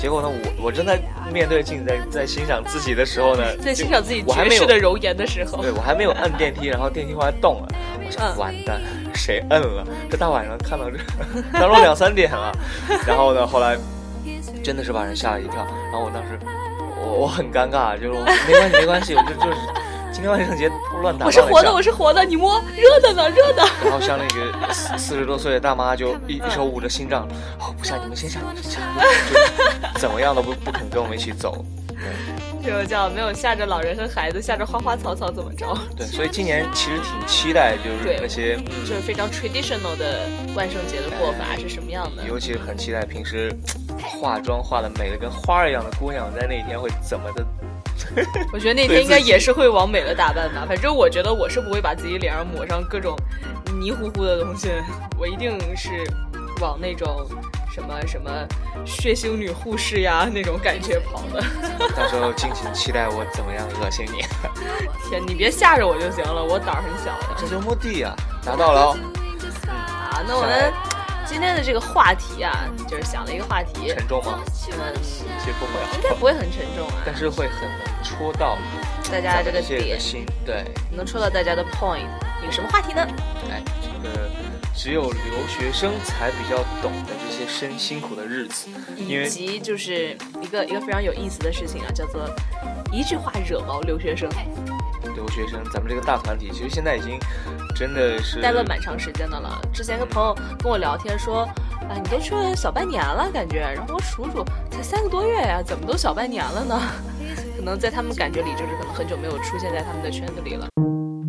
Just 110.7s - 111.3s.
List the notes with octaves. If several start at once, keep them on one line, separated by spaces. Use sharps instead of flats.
D#3